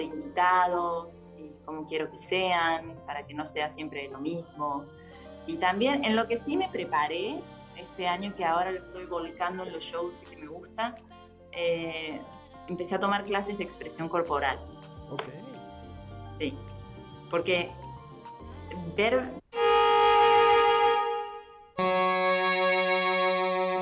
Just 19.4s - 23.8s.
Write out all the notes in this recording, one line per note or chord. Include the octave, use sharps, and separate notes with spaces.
G#4 A#4
F#3 C#5